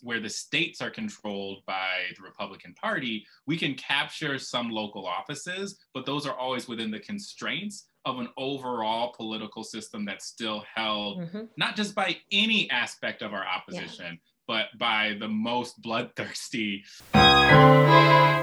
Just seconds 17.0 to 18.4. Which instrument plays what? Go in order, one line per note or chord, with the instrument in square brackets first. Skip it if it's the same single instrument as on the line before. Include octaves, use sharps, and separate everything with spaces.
[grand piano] C#2 [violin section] D#6 G#6
[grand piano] D3 B6 [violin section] C4
[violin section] E4 G#4 C5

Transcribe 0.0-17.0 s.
where the states are controlled by the Republican Party, we can capture some local offices, but those are always within the constraints of an overall political system that's still held mm-hmm. not just by any aspect of our opposition, yeah. but by the most bloodthirsty,